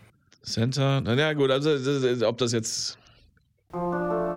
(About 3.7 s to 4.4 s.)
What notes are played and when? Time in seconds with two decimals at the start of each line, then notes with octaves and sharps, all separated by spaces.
3.73 F3
3.92 D4
4.10 A3